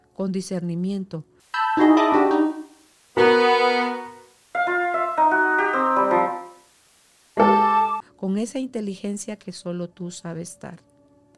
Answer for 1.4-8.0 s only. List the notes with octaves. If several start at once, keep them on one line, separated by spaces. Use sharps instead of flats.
A5 B5 E6 G6
D#4 E4 F#4 G#4 D#5
D#5 E5 A5 B5 D6 D#6
D4 F#4 G4
D#4
B3 F#4 A#4 B4
F5
F4
E5
D#4
F#4
G4
C4
G3
F3
G#3 G4 A4 A5 D6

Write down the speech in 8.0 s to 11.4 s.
con esa inteligencia que solo tú sabes dar.